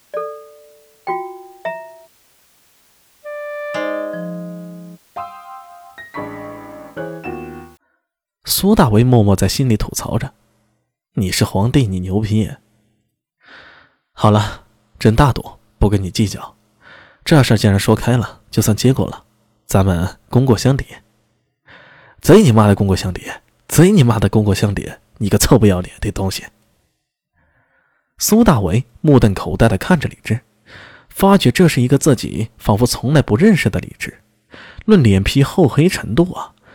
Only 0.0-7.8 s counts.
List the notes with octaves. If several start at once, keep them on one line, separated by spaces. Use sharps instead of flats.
A4 D5
F4 F#4 G5
E5 A#5
D5
G#3 D#4 C5
F3
F5 G5 C6 D#6 E6
A#6
A1 G#3 D4 B5 C#6 B6
E3 G#4 C5 C#5 F#6
D#2 B3 F4 F#4 E7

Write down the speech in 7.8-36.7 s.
苏大为默默在心里吐槽着：“你是皇帝，你牛逼。”好了，朕大度，不跟你计较。这事既然说开了，就算结果了。咱们功过相抵，贼你妈的功过相抵，贼你妈的功过相抵！你个臭不要脸的东西！苏大为目瞪口呆地看着李治，发觉这是一个自己仿佛从来不认识的李治。论脸皮厚黑程度啊，